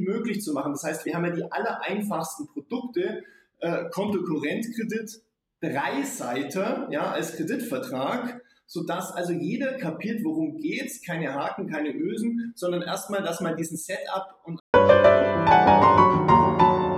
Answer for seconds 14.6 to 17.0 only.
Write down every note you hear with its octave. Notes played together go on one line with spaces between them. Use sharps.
G2 B4 C#5
G3 C5 D5
G3 D5 E5
G2
E3
A5
G3 F#5 G#5
G2 G#5 A#5
G2 A#5 C6
F#3 B5 C#6
D#3
D#2 A#5 C6
D#2
F#3 A5 B5